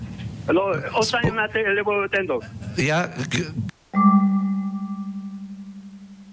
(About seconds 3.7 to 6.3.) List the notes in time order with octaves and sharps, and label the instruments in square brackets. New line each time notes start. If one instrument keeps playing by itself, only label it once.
[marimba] G3 G#3 D6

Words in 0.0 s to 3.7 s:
No, ostanem na te, lebo tento. Ja k,